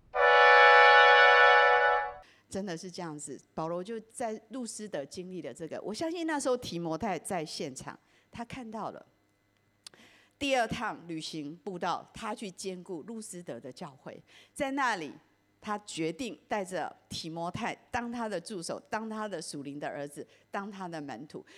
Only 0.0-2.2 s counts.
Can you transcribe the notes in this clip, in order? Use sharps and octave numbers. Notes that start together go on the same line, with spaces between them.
B4 C#5 D5 E5 F#5 G#5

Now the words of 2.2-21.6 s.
真的是这样子。保罗就在路斯德经历了这个，我相信那时候提摩太在现场，他看到了。第二趟旅行布道，他去兼顾路斯德的教会，在那里。他决定带着提摩太当他的助手，当他的属灵的儿子，当他的门徒。